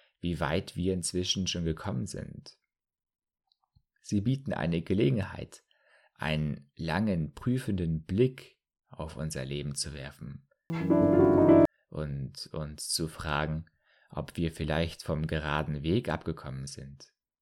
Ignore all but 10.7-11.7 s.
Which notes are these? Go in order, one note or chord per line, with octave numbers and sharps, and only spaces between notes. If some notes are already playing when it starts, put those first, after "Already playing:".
Already playing: E3
F#2
D4 E4
G1
F4
C#3 E4 F#4
E3 D#4
D4 E4